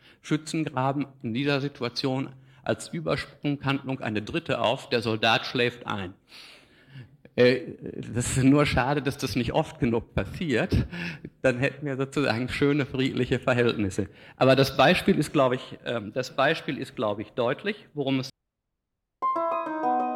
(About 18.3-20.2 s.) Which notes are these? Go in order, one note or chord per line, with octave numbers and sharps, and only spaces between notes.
C6
E4
D#6
D#4
B3
D#5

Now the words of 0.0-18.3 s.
Schützengraben in dieser Situation als Übersprunghandlung eine dritte auf, der Soldat schläft ein. Äh, das ist nur schade, dass das nicht oft genug passiert. Dann hätten wir sozusagen schöne friedliche Verhältnisse. Aber das Beispiel ist, glaube ich, ähm, das Beispiel ist, glaube ich, deutlich, worum es